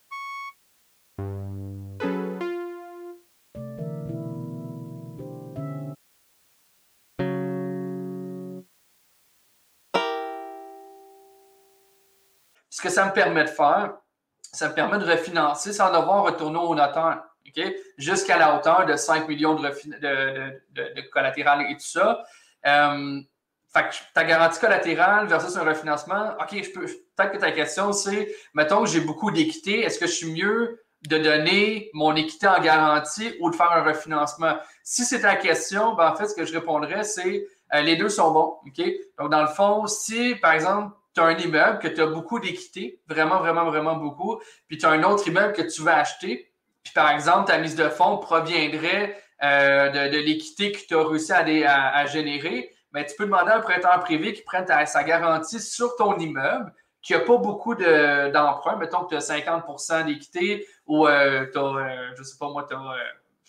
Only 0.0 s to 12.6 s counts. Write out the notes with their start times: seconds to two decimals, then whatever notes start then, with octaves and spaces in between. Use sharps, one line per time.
0.12 C#6
1.18 G2
2.00 F#3 C#4 G#4 A4 B4
2.41 F4
3.55 C3 A3 D5
3.78 D3 E3 A#4 E5
4.05 B2 B3 E4
5.17 D4 G4 C5
5.56 D3 C#4 E5
7.19 C#3 F#3
9.94 E4 G4 A#4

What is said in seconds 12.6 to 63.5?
Ce que ça me permet de faire, ça me permet de refinancer sans devoir retourner au notaire. Jusqu'à la hauteur de 5 millions de, de, de, collatéral et tout ça. Euh, fait que ta garantie collatérale versus un refinancement, OK, je peux. Peut-être que ta question, c'est mettons que j'ai beaucoup d'équité, est-ce que je suis mieux de donner mon équité en garantie ou de faire un refinancement? Si c'est ta question, ben en fait, ce que je répondrais, c'est euh, les deux sont bons. OK? Donc, dans le fond, si, par exemple, tu as un immeuble que tu as beaucoup d'équité, vraiment, vraiment, vraiment beaucoup, puis tu as un autre immeuble que tu veux acheter, puis par exemple, ta mise de fonds proviendrait euh, de, de l'équité que tu as réussi à, à, générer, mais ben, tu peux demander à un prêteur privé qui prenne sa garantie sur ton immeuble, qui n'a pas beaucoup d'emprunt, mettons que tu as 50% d'équité ou euh, tu as, euh, je sais pas moi, tu as